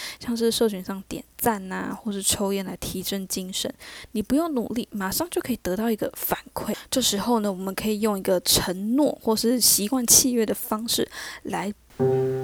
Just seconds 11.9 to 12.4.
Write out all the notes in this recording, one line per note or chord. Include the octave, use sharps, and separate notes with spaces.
C3